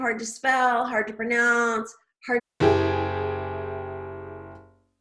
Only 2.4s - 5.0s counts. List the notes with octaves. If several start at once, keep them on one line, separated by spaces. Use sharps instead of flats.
F#1 E4 G4 G#4